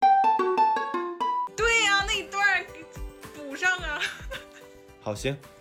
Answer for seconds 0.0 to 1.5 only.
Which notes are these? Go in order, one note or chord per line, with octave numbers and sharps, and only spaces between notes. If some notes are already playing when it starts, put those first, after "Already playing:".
G5
A5
F#4
A5
C#5
F4
B5